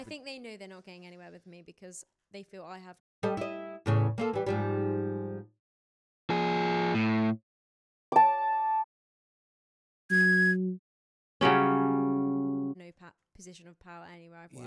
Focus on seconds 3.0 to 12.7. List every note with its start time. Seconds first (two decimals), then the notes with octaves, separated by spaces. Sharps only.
3.23 G3 A4 D#5
3.37 E4 D#5
3.86 E2 A2 C#3
4.18 A#3 F4 A4
4.33 E3 G3
4.47 G#2 F3 G3
6.30 F3 G#4
6.94 A2
8.12 A5 D6
10.11 F#3 G#6
11.41 C#3 F#3 G3 C#4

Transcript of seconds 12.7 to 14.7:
no pa- position of power anywhere I've worked.